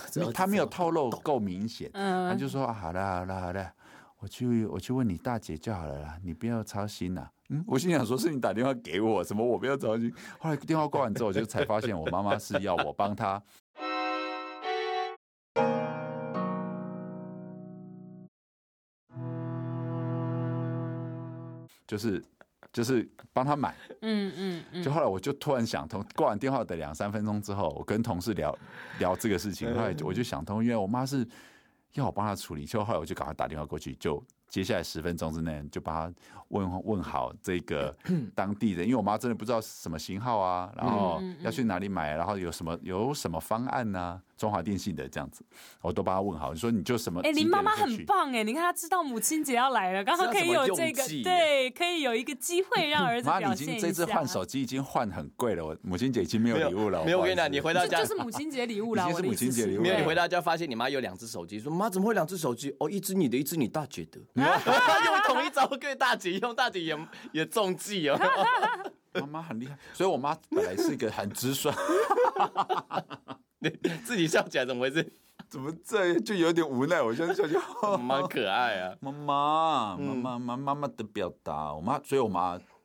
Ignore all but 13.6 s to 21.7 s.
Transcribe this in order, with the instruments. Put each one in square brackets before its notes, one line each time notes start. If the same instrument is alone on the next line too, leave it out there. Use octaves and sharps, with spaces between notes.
[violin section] D#4 F#4 C5 C6 E6
F#4 G4 A4 C#6 B6
[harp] B2 D#3 A#3 [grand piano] A#4 C5 G#5
[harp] F#3 D#4 C#6
[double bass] B2 E3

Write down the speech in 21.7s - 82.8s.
就是就是帮她买。嗯嗯嗯。就后来我就突然想通，挂完电话的两三分钟之后，我跟同事聊聊这个事情，后来我就想通，因为我妈是要我帮她处理，就后来我就赶快打电话过去就。接下来十分钟之内就把他问问好这个当地人，因为我妈真的不知道什么型号啊，然后要去哪里买，然后有什么有什么方案呢、啊？中华电信的这样子，我都帮他问好。你说你就什么？哎、欸，林妈妈很棒哎！你看她知道母亲节要来了，刚好可以有这个对，可以有一个机会让儿子 表现一下。妈，你已经这次换手机已经换很贵了，我母亲节已经没有礼物了。没有，我跟你讲，你回到家就是母亲节礼物了。已经是母亲节礼物。没有，你回到家发现你妈有两只手机，说妈怎么会两只手机？哦，一只你的，一只你大姐的。用同一招给大姐用，大姐也也中计哦。妈妈很厉害，所以我妈本来是一个很直爽。你自己笑起来怎么回事？怎么这？就有点无奈。我现在就觉得蛮可爱啊，妈妈，妈妈，妈妈妈的表达。我妈，所以我妈